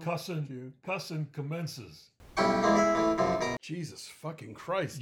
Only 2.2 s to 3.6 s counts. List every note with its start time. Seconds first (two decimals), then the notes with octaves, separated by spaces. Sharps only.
2.37 B1 G3 C#4 E4 G5 C#6
2.63 E2 E3 G#3 A#3
2.75 E4 G#4 E5
2.95 A2 E3
3.18 F#2 C3 F3
3.41 B2 A#4 A#5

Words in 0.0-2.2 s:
Cussing, You- cussin commences.